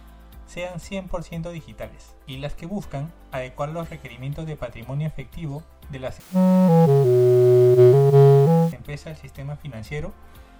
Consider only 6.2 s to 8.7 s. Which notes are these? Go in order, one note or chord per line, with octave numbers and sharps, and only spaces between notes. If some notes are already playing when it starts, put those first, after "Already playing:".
F#3
E3
C#3
B2
B2
C#3
C#3
E3